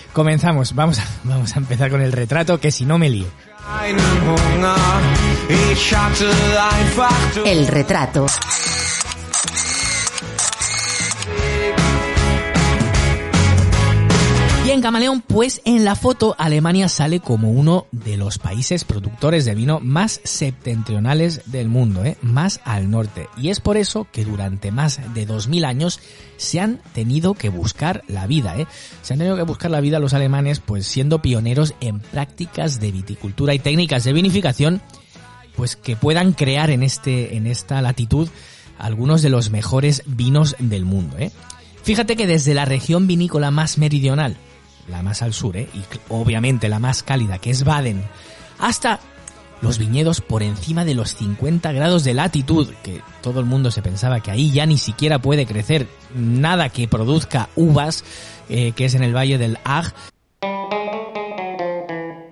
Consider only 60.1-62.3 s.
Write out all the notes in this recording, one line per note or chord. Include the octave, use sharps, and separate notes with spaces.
G3
G#3
A3
G#3
F#3
F3
E3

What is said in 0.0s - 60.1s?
comenzamos. Vamos a, vamos a empezar con el retrato, que si no me lío. El retrato. Bien, Camaleón, pues en la foto Alemania sale como uno de los países productores de vino más septentrionales del mundo, ¿eh? más al norte. Y es por eso que durante más de 2000 años se han tenido que buscar la vida. ¿eh? Se han tenido que buscar la vida los alemanes, pues siendo pioneros en prácticas de viticultura y técnicas de vinificación, pues que puedan crear en, este, en esta latitud algunos de los mejores vinos del mundo. ¿eh? Fíjate que desde la región vinícola más meridional, la más al sur, ¿eh? y obviamente la más cálida, que es Baden, hasta los viñedos por encima de los 50 grados de latitud, que todo el mundo se pensaba que ahí ya ni siquiera puede crecer nada que produzca uvas, eh, que es en el valle del Ag,